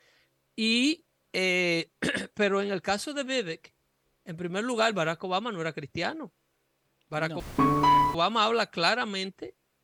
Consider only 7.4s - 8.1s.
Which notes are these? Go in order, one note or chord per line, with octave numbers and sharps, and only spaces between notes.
D3 C#6
B5